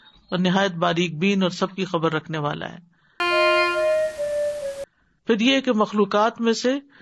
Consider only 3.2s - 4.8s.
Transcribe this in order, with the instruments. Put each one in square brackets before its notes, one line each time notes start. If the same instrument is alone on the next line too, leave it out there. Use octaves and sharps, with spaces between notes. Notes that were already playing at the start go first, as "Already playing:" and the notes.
Already playing: [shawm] F4
[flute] D#5
D#5
D5
C#5